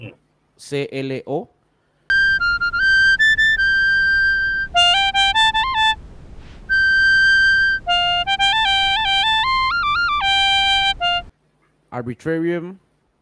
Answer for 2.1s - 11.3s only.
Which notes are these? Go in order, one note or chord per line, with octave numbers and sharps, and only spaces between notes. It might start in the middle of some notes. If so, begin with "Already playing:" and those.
Already playing: G6
F6
F6
F6
G6
A6
A6
G6
F5
G5
G5
A5
A5
C6
A5
G6
F5
G5
G5
A5
G5
A5
G5
A5
C6
F6
D6
F6
D6
G5
F5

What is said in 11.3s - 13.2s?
Arbitrarium.